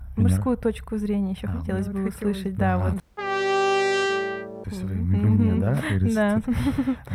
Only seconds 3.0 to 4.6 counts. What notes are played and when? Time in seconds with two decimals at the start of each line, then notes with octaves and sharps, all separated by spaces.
3.17 B2 G3 G4
4.05 A2 G3